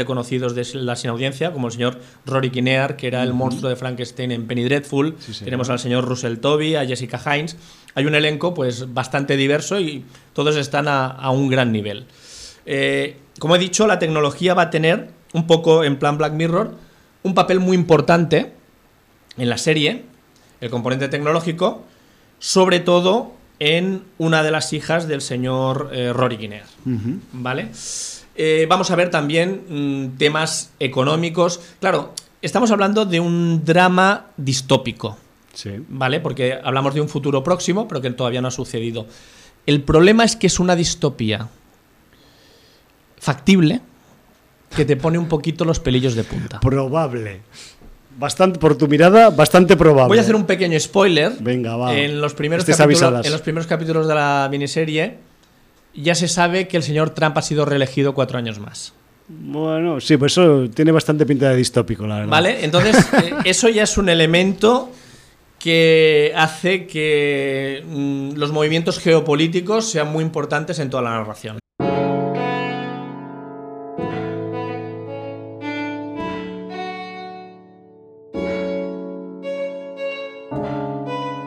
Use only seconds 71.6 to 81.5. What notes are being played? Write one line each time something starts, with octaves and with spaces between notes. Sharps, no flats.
C#3 F#3 A3 C#4 E4
B3
A2 E3 A3 B3
B3
C#4
D4
F#3 A3 D4 E4
F#4
F#3 A3 C#4 E4 C#5
C#5
C#5
C#3 G#3 D4
B4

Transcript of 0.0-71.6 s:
conocidos de la sin audiencia, como el señor Rory Kinnear, que era el monstruo de Frankenstein en Penny Dreadful. Sí, tenemos al señor Russell Toby, a Jessica Hines. Hay un elenco pues bastante diverso y todos están a, a un gran nivel. Eh, como he dicho, la tecnología va a tener, un poco en plan Black Mirror, un papel muy importante en la serie, el componente tecnológico, sobre todo en una de las hijas del señor eh, Rory Kinnear. Ujú. ¿Vale? Eh, vamos a ver también mm, temas económicos. Claro, estamos hablando de un drama distópico, Sí. ¿vale? Porque hablamos de un futuro próximo, pero que todavía no ha sucedido. El problema es que es una distopía factible que te pone un poquito los pelillos de punta. Probable. Bastante, por tu mirada, bastante probable. Voy a hacer un pequeño spoiler. Venga, va. En los primeros, Estéis capítulos, en los primeros capítulos de la miniserie ya se sabe que el señor Trump ha sido reelegido cuatro años más. Bueno, sí, pues eso tiene bastante pinta de distópico, la verdad. ¿Vale? Entonces, eh, eso ya es un elemento que hace que mm, los movimientos geopolíticos sean muy importantes en toda la narración.